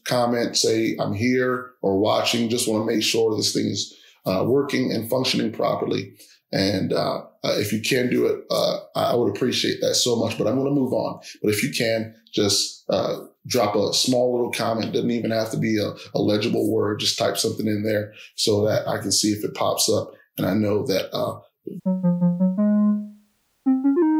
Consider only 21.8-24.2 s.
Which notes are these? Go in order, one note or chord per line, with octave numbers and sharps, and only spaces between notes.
F#3
F3
F3
F#3
G#3
C4
C#4
F4
D#4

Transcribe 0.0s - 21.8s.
comment, say I'm here or watching. Just want to make sure this thing is uh, working and functioning properly. And uh, uh, if you can do it, I would appreciate that so much. But I'm going to move on. But if you can, just drop a small little comment. Doesn't even have to be a, a, legible word. Just type something in there so that I can see if it pops up. And I know that uh,